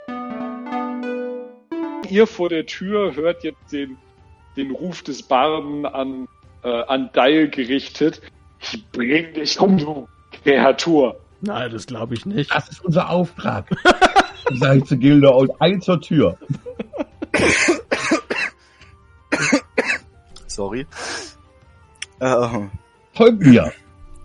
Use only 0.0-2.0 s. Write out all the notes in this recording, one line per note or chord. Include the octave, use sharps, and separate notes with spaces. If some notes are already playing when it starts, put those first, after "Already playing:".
Already playing: D5
B3
A3
B3
D4
B3
B4
E4
D4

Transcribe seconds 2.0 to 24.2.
ihr vor der Tür hört jetzt den, den Ruf des Barden an, äh, an Dial gerichtet. Ich bring dich um, du Kreatur. Nein, das glaube ich nicht. Das ist unser Auftrag. Sag ich zu Gilda und ein zur Tür. Sorry. Äh, Folgt mir.